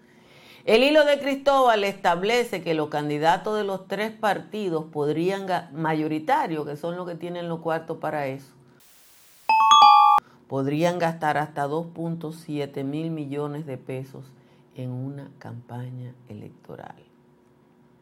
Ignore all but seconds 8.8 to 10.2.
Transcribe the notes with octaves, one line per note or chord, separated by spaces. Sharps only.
A5
C#6
D6
G#5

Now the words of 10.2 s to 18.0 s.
podrían gastar hasta 2.7 mil millones de pesos en una campaña electoral.